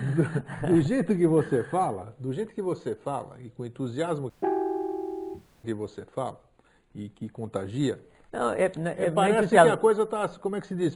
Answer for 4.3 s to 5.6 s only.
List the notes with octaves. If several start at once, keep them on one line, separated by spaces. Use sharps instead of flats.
E4 F#4 G4 G5 G#5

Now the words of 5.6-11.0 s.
que você fala, e que contagia, não, é, é, é, parece que a coisa está, como é que se diz?